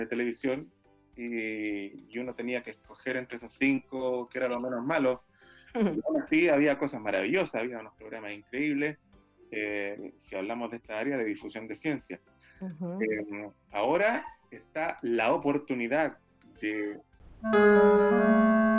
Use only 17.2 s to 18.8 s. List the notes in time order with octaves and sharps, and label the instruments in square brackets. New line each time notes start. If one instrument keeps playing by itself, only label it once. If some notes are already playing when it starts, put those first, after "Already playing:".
[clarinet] A3
[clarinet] G#3 [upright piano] G#4
[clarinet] G3
G3
A#3
A3